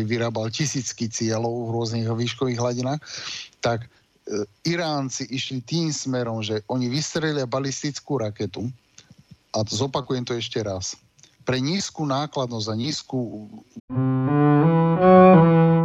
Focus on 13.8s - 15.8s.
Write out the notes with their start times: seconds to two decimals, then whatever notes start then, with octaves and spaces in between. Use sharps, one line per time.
13.92 C3
14.28 D3
14.63 E3
14.99 F#3
15.34 E3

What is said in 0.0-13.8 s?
vyrábal tisícky cieľov v rôznych výškových hladinách, tak e, Iránci išli tým smerom, že oni vystrelia balistickú raketu, a zopakujem to ešte raz, pre nízku nákladnosť a nízku